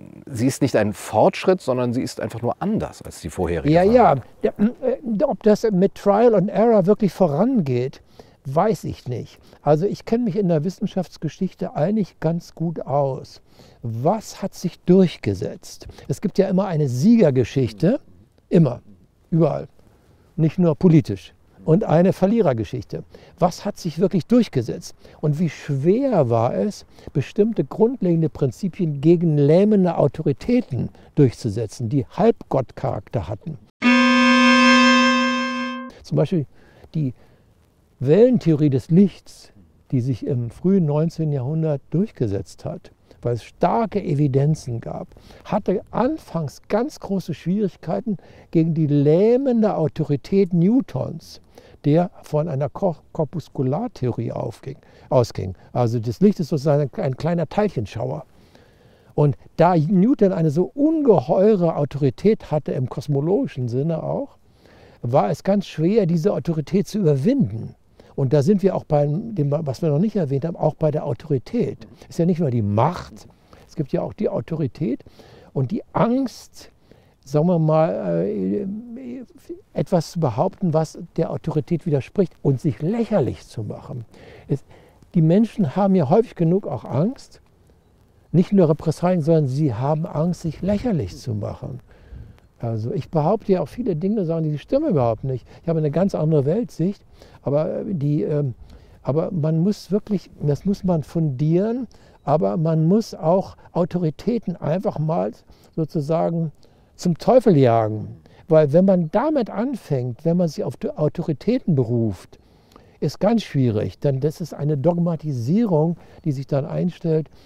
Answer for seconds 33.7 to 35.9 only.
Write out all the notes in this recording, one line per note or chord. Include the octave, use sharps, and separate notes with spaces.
B3 C5